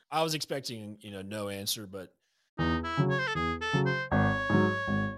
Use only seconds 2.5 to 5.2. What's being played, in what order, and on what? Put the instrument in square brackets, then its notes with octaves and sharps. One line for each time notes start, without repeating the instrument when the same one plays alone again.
[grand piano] E2 [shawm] D#4
[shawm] E4
[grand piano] C#3 F#3
[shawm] C#5
C5
A4
[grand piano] E2 [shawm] G#4
[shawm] A4
[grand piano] C#3 F#3
[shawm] C5
[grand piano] G#1 [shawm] C#5
[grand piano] G#2 F#3
G#1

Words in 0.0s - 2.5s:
I was expecting you know no answer, but